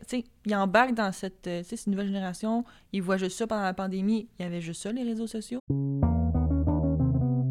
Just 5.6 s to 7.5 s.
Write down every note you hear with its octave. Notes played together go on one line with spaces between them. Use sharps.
C#3
E2 A#3
D#2 B3
C#4
D#2 D4
C#4
C3 C4
C4
B3